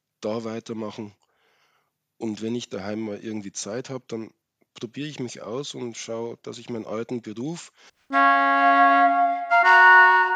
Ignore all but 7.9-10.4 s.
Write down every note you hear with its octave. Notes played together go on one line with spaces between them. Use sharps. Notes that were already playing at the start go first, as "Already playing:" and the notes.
C#4 F5
F5 A#5
F#4 A#5